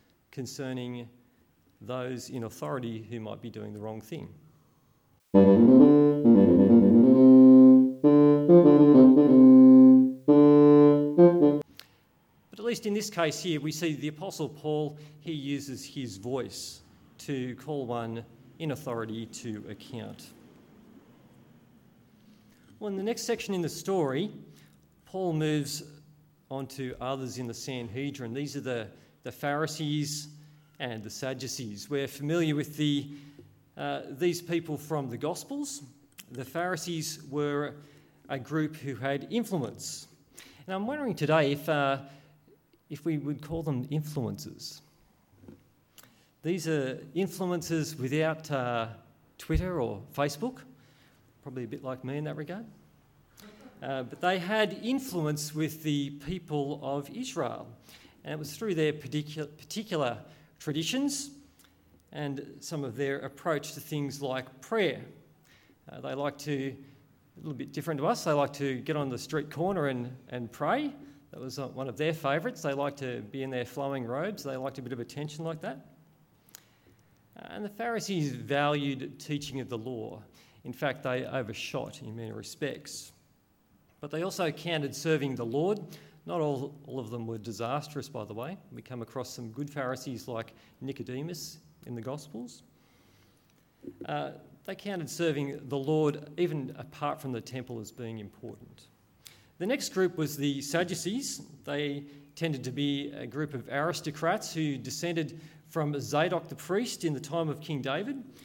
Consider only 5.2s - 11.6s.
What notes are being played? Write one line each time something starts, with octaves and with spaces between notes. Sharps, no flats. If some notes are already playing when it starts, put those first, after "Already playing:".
G2
G2
A#2
C3
D3
A#2
G2
F2
G2
A#2
G2
A#2
C3
C3
D3
F3
D3
D3
C3
D3
C3
D3
F3
D3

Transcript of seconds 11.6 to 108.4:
But at least in this case here, we see the Apostle Paul, he uses his voice to call one in authority to account. Well, in the next section in the story, Paul moves on to others in the Sanhedrin. These are the, the Pharisees and the Sadducees. We're familiar with the, uh, these people from the Gospels. The Pharisees were a group who had influence. And I'm wondering today if, uh, if we would call them influencers. These are influencers without uh, Twitter or Facebook, probably a bit like me in that regard. Uh, but they had influence with the people of Israel, and it was through their particular, traditions and some of their approach to things like prayer. Uh, they like to, a little bit different to us, they like to get on the street corner and, and pray. That was uh, one of their favourites. They like to be in their flowing robes, they liked a bit of attention like that. Uh, and the Pharisees valued teaching of the law. In fact, they overshot in many respects. But they also counted serving the Lord. Not all, all of them were disastrous, by the way. We come across some good Pharisees like Nicodemus in the Gospels. Uh, they counted serving the Lord, even apart from the temple, as being important. The next group was the Sadducees. They tended to be a group of aristocrats who descended from Zadok the priest in the time of King David,